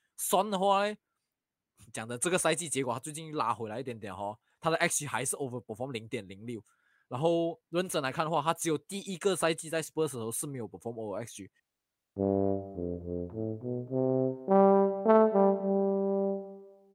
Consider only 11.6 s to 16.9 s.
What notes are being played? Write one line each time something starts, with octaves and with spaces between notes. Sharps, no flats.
G2
F2
F2
A2
B2
C3
G3
A3
G3
G3